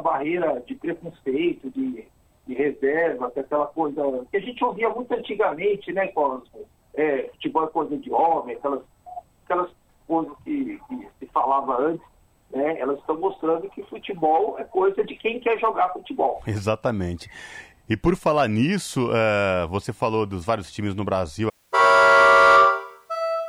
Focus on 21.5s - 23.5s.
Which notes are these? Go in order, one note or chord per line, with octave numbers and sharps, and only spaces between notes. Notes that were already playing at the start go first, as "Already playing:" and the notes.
G4 A#4 C#5 E5 B5 D6
E5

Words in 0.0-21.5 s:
barreira de preconceito, de, de reserva, aquela coisa que a gente ouvia muito antigamente, né, Cosmo? É, futebol é coisa de homem, aquelas, aquelas coisas que, que se falava antes, né? Elas estão mostrando que futebol é coisa de quem quer jogar futebol. Exatamente. E por falar nisso, uh, você falou dos vários times no Brasil